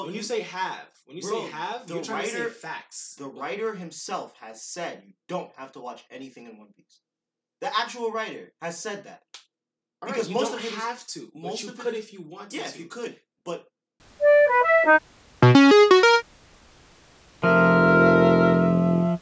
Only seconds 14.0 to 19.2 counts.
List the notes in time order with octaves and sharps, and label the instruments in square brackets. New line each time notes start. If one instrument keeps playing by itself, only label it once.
[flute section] D5
B4
E5
D#4
[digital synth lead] B2
C#4
G#4
F#4
A#4
[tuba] F1 [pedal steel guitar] F3 [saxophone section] A#4 [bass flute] E5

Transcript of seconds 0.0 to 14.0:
when you say have, when you Bro, say have, the you're trying writer- to say facts. the writer himself has said you don't have to watch anything in One Piece. The actual writer has said that. All right, because you most of it is- have to. most you of it- could if you want. Yeah, to. if you could, but